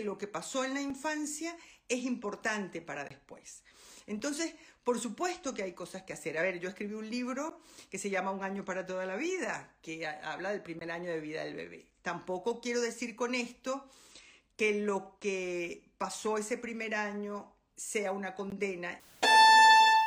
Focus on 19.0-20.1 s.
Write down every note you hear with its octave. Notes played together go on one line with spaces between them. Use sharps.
A5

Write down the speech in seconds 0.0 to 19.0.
lo que pasó en la infancia es importante para después. Entonces, por supuesto que hay cosas que hacer. A ver, yo escribí un libro que se llama Un año para toda la vida, que habla del primer año de vida del bebé. Tampoco quiero decir con esto que lo que pasó ese primer año sea una condena